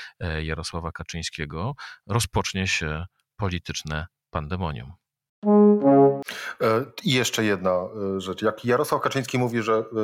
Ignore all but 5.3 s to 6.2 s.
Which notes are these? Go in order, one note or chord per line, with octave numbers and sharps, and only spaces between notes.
G#3
C#3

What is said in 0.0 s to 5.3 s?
e, Jarosława Kaczyńskiego, rozpocznie się polityczne pandemonium.